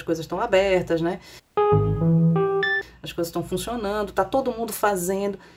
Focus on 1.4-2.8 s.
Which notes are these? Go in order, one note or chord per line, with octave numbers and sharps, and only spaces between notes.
G#4
G#1
E3
G4
A6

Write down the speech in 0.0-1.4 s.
coisas estão abertas, né?